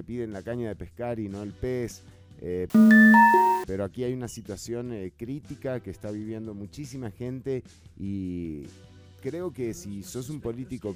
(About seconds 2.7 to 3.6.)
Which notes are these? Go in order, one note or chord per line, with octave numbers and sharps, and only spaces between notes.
A3
A6
A#5
F#4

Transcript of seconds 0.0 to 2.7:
piden la caña de pescar y no el pez. eh,